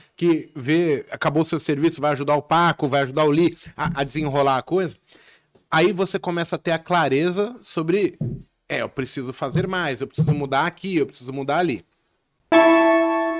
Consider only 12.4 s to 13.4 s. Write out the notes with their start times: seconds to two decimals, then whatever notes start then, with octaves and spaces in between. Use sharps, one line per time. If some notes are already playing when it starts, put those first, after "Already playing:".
12.52 E4 A5 C#6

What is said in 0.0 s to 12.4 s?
que vê, acabou seu serviço, vai ajudar o Paco, vai ajudar o Li a, a desenrolar a coisa? Aí você começa a ter a clareza sobre, é, eu preciso fazer mais, eu preciso mudar aqui, eu preciso mudar ali.